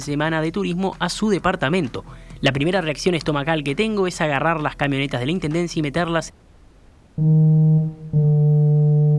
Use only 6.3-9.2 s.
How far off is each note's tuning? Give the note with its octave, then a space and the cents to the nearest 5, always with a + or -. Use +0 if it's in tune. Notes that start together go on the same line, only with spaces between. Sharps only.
D#3 +5
D3 +30